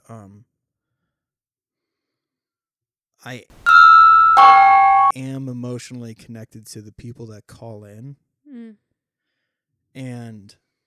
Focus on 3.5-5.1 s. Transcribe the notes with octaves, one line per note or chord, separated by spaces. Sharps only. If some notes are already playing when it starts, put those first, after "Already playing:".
E6 F6
G5 G#5 C#6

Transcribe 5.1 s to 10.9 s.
am emotionally connected to the people that call in Mm. and